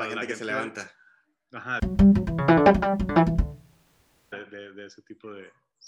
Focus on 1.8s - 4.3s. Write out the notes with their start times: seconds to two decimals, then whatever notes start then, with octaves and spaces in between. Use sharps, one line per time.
1.82 F#3
1.99 G3
2.15 F#3
2.27 E3
2.38 C#3
2.48 E3
2.57 D3
2.66 G3
2.74 F#3
2.82 G3
2.99 F#3
3.09 D3
3.16 E3
3.27 E3
3.38 D3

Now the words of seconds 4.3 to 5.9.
de, de, ese tipo de,